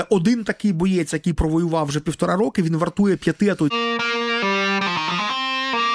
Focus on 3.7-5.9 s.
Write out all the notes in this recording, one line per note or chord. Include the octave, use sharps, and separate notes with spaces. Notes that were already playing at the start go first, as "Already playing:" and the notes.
Already playing: A#3
A#3
G3
G3
F3
D#3
F3
G#3
C4
A#3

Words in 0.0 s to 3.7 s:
Е, один такий боєць, який провоював вже півтора роки, він вартує п'яти, а то й